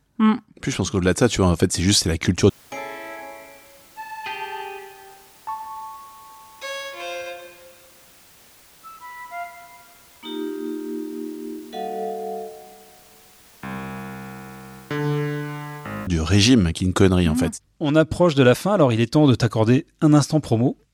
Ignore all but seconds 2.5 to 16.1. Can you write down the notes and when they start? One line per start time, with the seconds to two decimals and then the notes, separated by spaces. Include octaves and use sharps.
2.72 C#4 E4 G#4 A4 C7 D7
3.96 A5
4.26 G4 G#4
5.47 A5 C#6
6.61 C#5
6.95 F4 C5
8.84 E6
9.00 B5
9.31 F5
10.23 A#3 D#4 F4 G4
11.73 G3 F#4 A4 D#5 F5 F#5
13.63 C2
14.91 D3
15.85 G#1